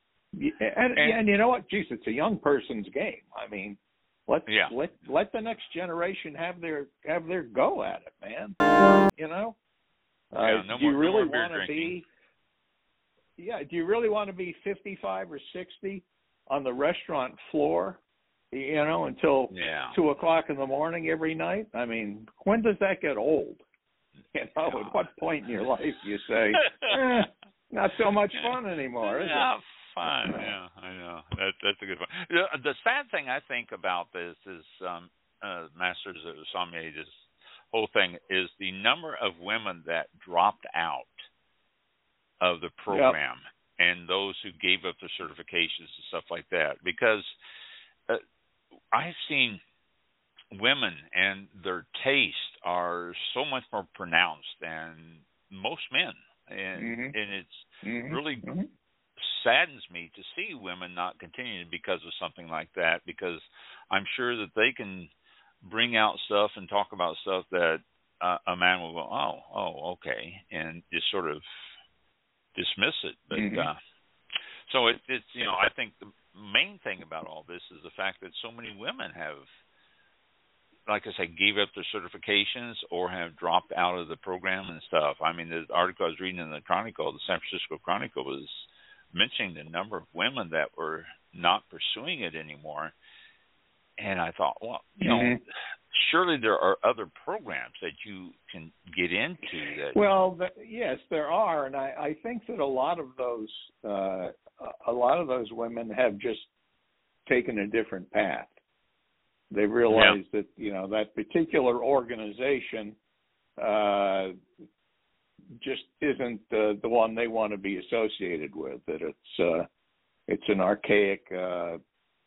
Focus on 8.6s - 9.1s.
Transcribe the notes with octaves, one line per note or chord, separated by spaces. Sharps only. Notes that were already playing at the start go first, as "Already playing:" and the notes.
Already playing: D#3 G#3 D4 F4
G3